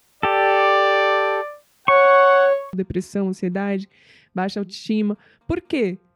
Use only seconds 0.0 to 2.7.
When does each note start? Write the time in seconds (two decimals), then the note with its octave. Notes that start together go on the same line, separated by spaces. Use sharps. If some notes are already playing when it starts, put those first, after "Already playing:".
0.23 G4 A4 D5
1.88 C#5 F#5 C#6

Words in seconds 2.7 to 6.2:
depressão, ansiedade, baixa autoestima. Por quê?